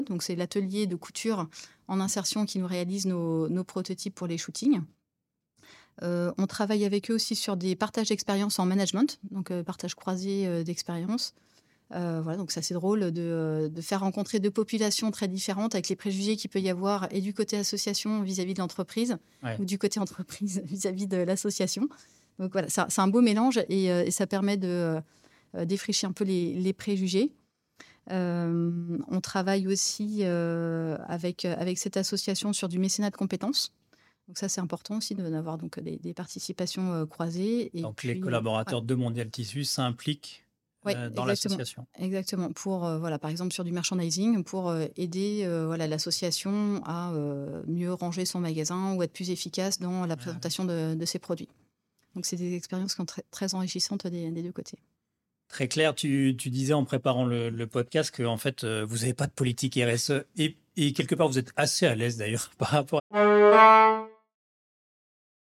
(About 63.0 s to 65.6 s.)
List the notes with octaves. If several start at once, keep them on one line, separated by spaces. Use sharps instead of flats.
G#3
A3